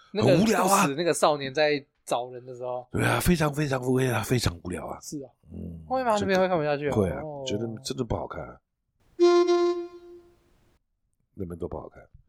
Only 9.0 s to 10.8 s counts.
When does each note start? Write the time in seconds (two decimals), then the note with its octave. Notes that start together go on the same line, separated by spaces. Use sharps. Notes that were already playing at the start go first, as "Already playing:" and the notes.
9.19 F4
9.46 F4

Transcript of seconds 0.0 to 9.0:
很无聊啊，那个少年在。找人的时候，对啊，非常非常无聊啊，非常无聊啊。是啊，嗯，会吗？这边会看不下去？会啊，觉得真的不好看，